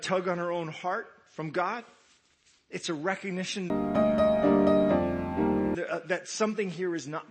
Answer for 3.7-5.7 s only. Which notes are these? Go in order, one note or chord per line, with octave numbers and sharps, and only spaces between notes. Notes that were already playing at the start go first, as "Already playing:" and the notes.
Already playing: D2 D3 G3 A#3 D#5 F5
D2 D#5
D#5
D3 G3 A#3 D5
D#5
F2 D5
D#3 G3 A#3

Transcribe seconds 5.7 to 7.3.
that, uh, that something here is not